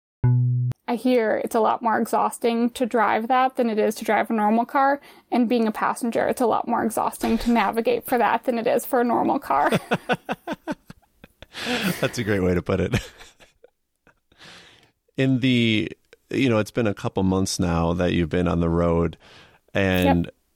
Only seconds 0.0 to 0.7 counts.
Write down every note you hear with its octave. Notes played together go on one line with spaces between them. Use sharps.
B2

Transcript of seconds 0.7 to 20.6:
I hear it's a lot more exhausting to drive that than it is to drive a normal car. And being a passenger, it's a lot more exhausting to navigate for that than it is for a normal car. That's a great way to put it. In the, you know, it's been a couple months now that you've been on the road and yep.